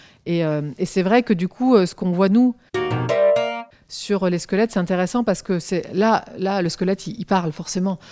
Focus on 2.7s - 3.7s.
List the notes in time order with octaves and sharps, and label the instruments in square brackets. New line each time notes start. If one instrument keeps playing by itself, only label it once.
[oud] D#2 F#4 [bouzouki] A#3
[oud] F2 B2 D#3
[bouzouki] G3 [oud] A#4 C5 E5
[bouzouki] A#3